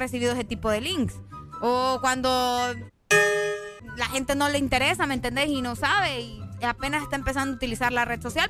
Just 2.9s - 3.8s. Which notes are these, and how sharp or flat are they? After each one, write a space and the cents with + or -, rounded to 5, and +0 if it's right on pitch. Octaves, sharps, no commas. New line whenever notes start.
G#4 +0 D#5 -45 G#5 +0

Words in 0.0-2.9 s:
recibido ese tipo de links. O cuando